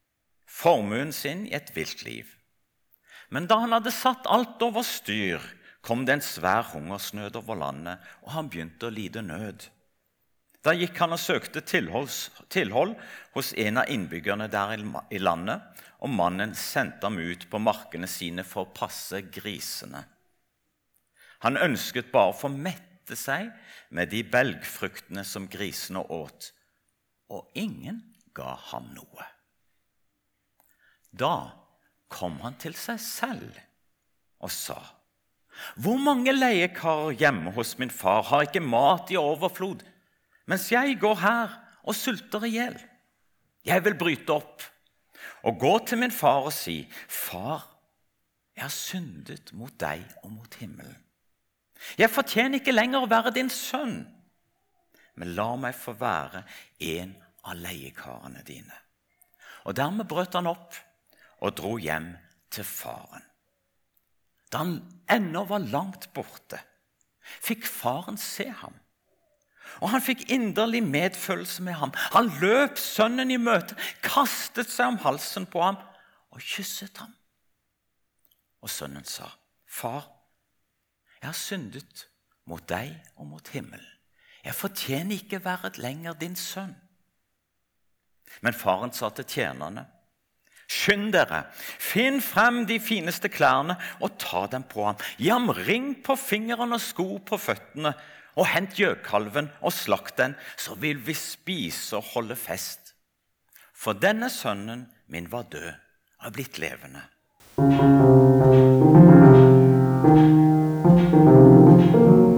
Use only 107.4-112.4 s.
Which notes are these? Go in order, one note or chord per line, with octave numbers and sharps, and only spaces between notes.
C#3
C#3
C3
C3
D#3
F3
C#3
C3
D#3
F3
D#3
C3
C#3
F3
D#3
F3
A#3
F#3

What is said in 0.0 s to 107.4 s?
formuen sin i et vilt liv. Men da han hadde satt alt over styr, kom det en svær hungersnød over landet, og han begynte å lide nød. Da gikk han og søkte tilhold hos en av innbyggerne der i landet, og mannen sendte ham ut på markene sine for å passe grisene. Han ønsket bare å få mette seg med de belgfruktene som grisene åt, og ingen ga ham noe. Da kom han til seg selv og sa:" Hvor mange leiekarer hjemme hos min far har ikke mat i overflod? Mens jeg går her og sulter i hjel. Jeg vil bryte opp og gå til min far og si, 'Far, jeg har syndet mot deg og mot himmelen.' 'Jeg fortjener ikke lenger å være din sønn, men la meg få være en av leiekarene dine.' Og Dermed brøt han opp og dro hjem til faren. Da han ennå var langt borte, fikk faren se ham og han fikk inderlig medfølelse med ham. Han løp sønnen i møte, kastet seg om halsen på ham og kysset ham. Og sønnen sa, Far, jeg har syndet mot deg og mot himmelen. Jeg fortjener ikke være lenger din sønn. Men faren sa til tjenerne, Skynd dere, finn frem de fineste klærne og ta dem på ham. Gi ham ring på fingeren og sko på føttene, og hent gjøkalven og slakt den, så vil vi spise og holde fest. For denne sønnen min var død og er blitt levende.